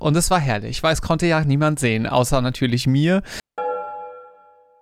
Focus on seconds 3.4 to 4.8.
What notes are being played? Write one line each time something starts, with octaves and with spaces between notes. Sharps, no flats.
B4 D5 G#5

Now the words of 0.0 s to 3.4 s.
Und es war herrlich, weil es konnte ja niemand sehen, außer natürlich mir,